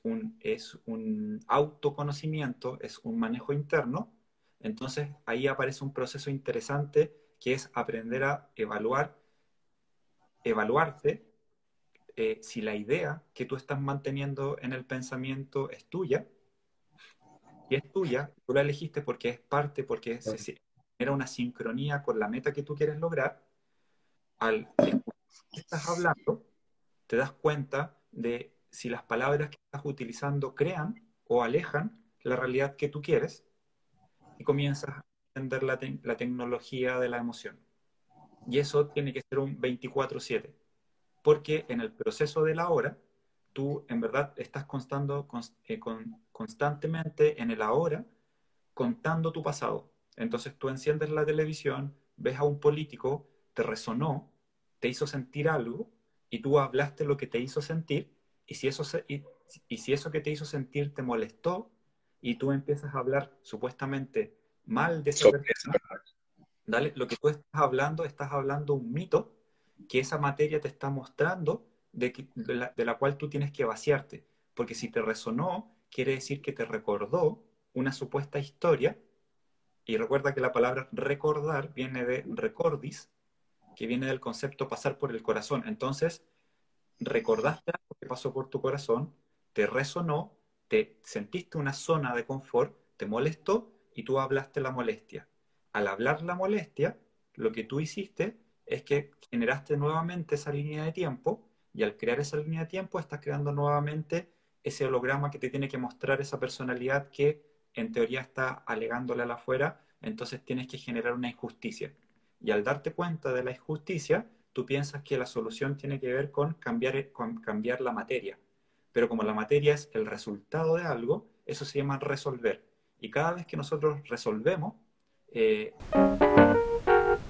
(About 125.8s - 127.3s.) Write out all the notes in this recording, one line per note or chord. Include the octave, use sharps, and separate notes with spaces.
G3 C#4 D#5
D4 F#4 G#4 D5 B5
G2 A#3 D4 C5 F#6
A#4
F#4 G#4 A#4 G5 F6